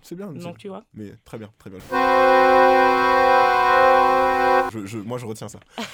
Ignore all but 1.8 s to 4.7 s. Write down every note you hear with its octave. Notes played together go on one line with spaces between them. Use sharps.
C4 F#4 B4 C5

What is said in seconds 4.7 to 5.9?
Je, je- moi je retiens ça.